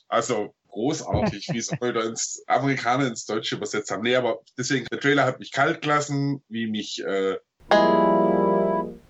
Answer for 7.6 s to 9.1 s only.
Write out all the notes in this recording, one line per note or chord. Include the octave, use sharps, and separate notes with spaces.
F3 G3 G#3 A#3 E4 G#4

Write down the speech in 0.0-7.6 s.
Also großartig, wie es heute ins Amerikaner ins Deutsche übersetzt haben. Nee, aber deswegen, der Trailer hat mich kalt gelassen, wie mich äh,